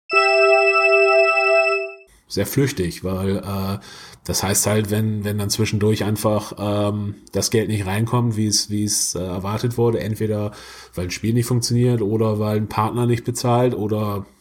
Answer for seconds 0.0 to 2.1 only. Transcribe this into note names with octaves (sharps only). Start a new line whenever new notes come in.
G4 E5 E7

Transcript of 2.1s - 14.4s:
sehr flüchtig, weil äh, das heißt halt, wenn, wenn dann zwischendurch einfach ähm, das Geld nicht reinkommt, wie es, wie es äh, erwartet wurde, entweder weil ein Spiel nicht funktioniert oder weil ein Partner nicht bezahlt oder